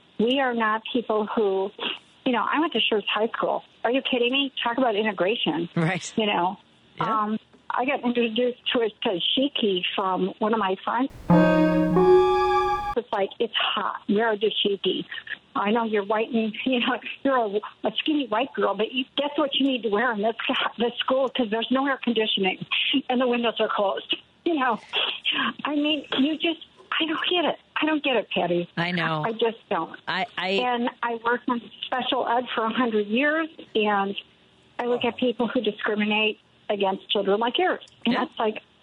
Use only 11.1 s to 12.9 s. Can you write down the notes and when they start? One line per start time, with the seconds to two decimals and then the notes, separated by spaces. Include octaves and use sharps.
11.30 F3 D#4 C#5
11.96 F#4 G#5 D6